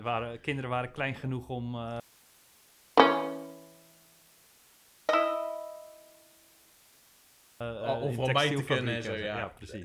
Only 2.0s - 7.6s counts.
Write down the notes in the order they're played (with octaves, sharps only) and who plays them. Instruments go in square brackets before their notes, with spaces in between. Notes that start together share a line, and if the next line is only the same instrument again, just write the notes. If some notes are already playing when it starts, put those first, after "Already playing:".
[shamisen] E3 C#4
[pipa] E4 D#5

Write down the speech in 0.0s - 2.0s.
Waren, kinderen waren klein genoeg om uh,